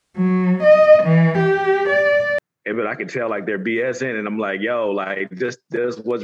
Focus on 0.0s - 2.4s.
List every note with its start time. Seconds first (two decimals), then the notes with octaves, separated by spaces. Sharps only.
0.17 F#3
0.63 D#5
1.03 E3
1.38 G4
1.89 D5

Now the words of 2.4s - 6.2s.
but I can tell like they're BSing, and I'm like, yo, like just this what's